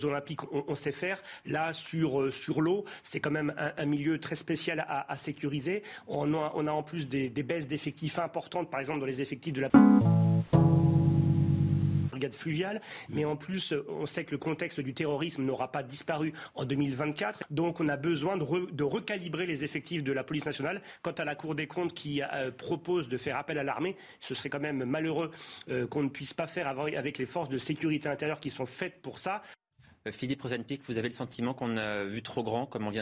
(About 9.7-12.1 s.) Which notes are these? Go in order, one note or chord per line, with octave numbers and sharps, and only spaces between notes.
G#3 A#3 B3 C#4
A2 E3
G1 C#3 E3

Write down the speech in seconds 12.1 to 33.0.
brigade fluviale, mais en plus, on sait que le contexte du terrorisme n'aura pas disparu en 2024, donc on a besoin de, recalibrer les effectifs de la police nationale. Quant à la Cour des comptes qui euh, propose de faire appel à l'armée, ce serait quand même malheureux qu'on ne puisse pas faire avec les forces de sécurité intérieure qui sont faites pour ça. Euh, Philippe Rosenpick, vous avez le sentiment qu'on a vu trop grand, comme on vient